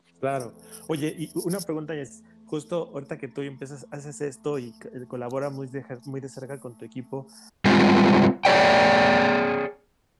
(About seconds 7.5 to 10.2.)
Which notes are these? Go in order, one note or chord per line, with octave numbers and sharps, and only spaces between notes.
G3 G#3 C4 F4 G4 G#4
G#4 C#5 D5 G5